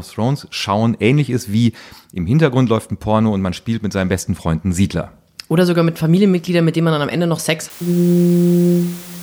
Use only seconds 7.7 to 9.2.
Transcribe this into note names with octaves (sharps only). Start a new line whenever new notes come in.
F3